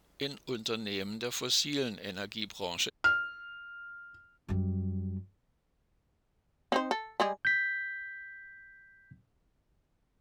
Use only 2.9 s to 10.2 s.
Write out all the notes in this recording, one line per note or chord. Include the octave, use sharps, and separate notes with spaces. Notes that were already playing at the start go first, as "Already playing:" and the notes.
F6
F#2 G3
C4 D#4 C5
A4
G3 G#3 G#4
G6 B6